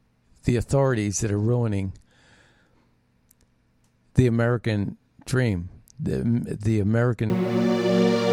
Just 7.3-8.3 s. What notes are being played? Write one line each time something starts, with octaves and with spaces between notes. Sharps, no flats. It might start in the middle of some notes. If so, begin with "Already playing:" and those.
Already playing: A#2 F#3
D5
A#4